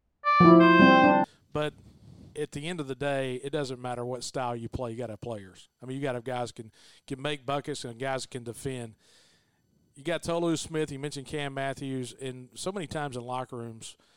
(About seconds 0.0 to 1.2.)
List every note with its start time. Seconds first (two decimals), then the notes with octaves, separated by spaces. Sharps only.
0.25 D5
0.40 F3 E4
0.59 C5
0.79 G3 C4
1.04 D4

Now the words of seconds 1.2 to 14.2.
But at the end of the day, it doesn't matter what style you play. You got to have players. I mean, you got to have guys can can make buckets and guys can defend. You got Tolu Smith. You mentioned Cam Matthews, and so many times in locker rooms,